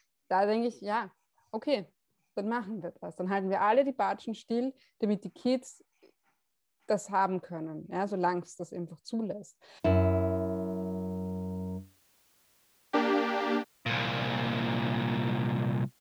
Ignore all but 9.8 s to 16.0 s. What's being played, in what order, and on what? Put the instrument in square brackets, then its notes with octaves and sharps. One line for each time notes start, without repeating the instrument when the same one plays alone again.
[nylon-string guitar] F#2 E4
[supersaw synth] A#3 D4 G4
[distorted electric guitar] C2 A#2